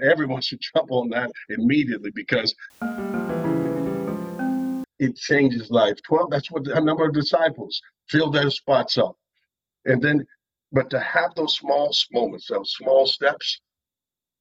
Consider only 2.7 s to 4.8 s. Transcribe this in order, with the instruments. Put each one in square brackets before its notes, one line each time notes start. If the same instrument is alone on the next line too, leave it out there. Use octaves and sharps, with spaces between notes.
[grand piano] G#3 [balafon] A#3
[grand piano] G3
[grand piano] F3 [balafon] A#3
[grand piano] E3
[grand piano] C#3 [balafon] E4
[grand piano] E3
[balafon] C#4
[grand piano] G3
[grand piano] F3 [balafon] G#3
[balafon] C4